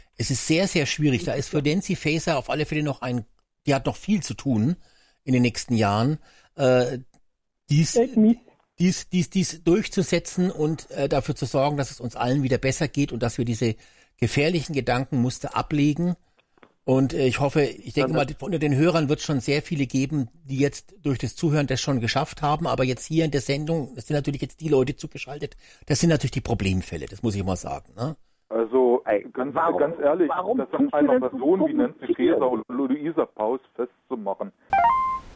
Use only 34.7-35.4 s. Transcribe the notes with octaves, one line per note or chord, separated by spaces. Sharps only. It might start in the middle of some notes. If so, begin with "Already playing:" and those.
G5
F5
A#5
C6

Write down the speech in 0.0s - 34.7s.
Es ist sehr, sehr schwierig. Da ist für Nancy Faeser auf alle Fälle noch ein, die hat noch viel zu tun in den nächsten Jahren, äh, dies, dies, dies, dies durchzusetzen und äh, dafür zu sorgen, dass es uns allen wieder besser geht und dass wir diese gefährlichen Gedankenmuster ablegen. Und äh, ich hoffe, ich denke mal, unter den Hörern wird es schon sehr viele geben, die jetzt durch das Zuhören das schon geschafft haben. Aber jetzt hier in der Sendung, das sind natürlich jetzt die Leute zugeschaltet, das sind natürlich die Problemfälle, das muss ich mal sagen. Ne? Also ganz, warum- ganz ehrlich, warum das an einer so Person wie Nancy? Faeser oder Luisa Paus festzumachen,